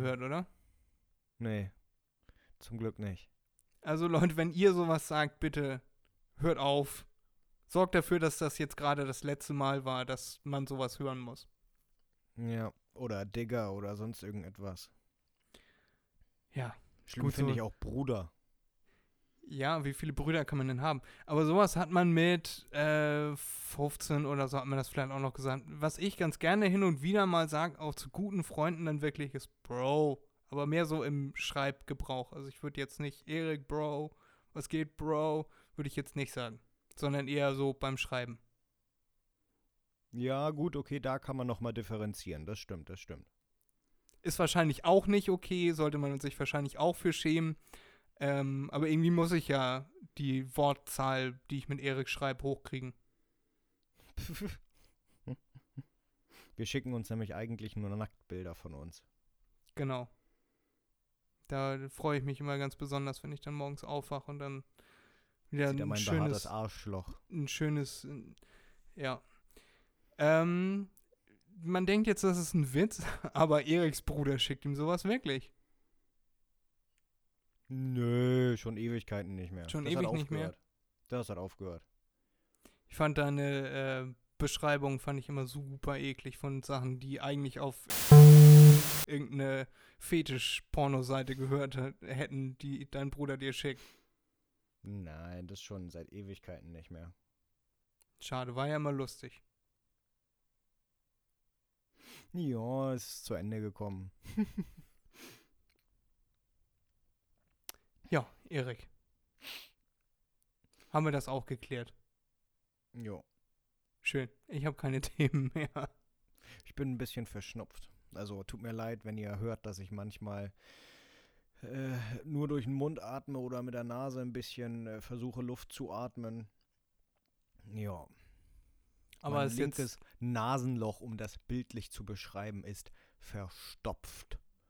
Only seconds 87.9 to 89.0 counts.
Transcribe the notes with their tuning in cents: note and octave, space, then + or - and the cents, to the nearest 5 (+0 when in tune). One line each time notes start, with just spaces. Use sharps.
D3 +30